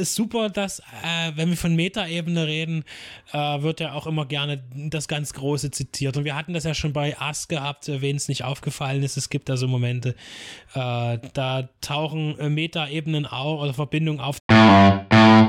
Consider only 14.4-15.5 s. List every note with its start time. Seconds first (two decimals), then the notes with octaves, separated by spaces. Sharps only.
14.50 A2
14.68 G2
15.12 A2